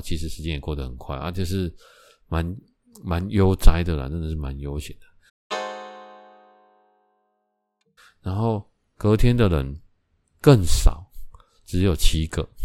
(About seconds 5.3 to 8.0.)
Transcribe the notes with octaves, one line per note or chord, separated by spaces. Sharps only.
G#3 D#4 F#4 A4 C5